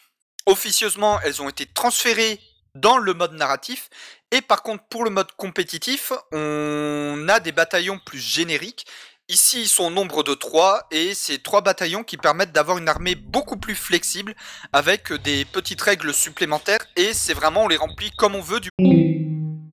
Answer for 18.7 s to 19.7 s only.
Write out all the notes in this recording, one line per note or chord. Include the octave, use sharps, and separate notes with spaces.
F#3
C4
E3
D#3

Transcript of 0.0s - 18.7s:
Officieusement, elles ont été transférées dans le mode narratif. Et par contre, pour le mode compétitif, on a des bataillons plus génériques. Ici, ils sont au nombre de 3, et c'est trois bataillons qui permettent d'avoir une armée beaucoup plus flexible, avec des petites règles supplémentaires, et c'est vraiment, on les remplit comme on veut du